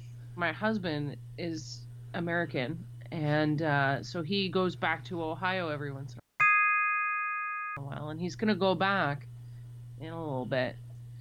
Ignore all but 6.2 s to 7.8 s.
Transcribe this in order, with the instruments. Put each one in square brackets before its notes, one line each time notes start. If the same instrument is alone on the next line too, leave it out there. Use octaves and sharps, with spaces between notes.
[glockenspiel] D#6 G#6 C7 D#7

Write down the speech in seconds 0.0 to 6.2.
my husband is american and uh, so he goes back to ohio every once in